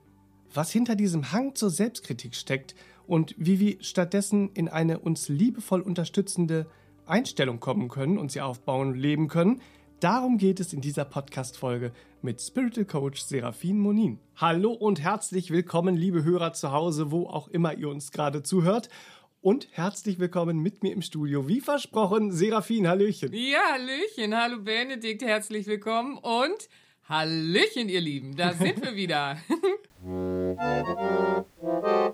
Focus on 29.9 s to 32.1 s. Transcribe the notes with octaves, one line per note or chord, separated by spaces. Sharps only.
F#2
D2 D3 B3 F5 A5
F2 F3 F#3 A3 C#5 A#5
F#2 G3 A#4 F5
E3 F3
F#3 G#3 G4 A4 C5 D#5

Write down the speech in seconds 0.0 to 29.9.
Was hinter diesem Hang zur Selbstkritik steckt und wie wir stattdessen in eine uns liebevoll unterstützende Einstellung kommen können und sie aufbauen leben können, darum geht es in dieser Podcast-Folge mit Spiritual Coach Serafin Monin. Hallo und herzlich willkommen, liebe Hörer zu Hause, wo auch immer ihr uns gerade zuhört. Und herzlich willkommen mit mir im Studio, wie versprochen, Serafin, Hallöchen. Ja, Hallöchen, hallo Benedikt, herzlich willkommen und Hallöchen, ihr Lieben, da sind wir wieder.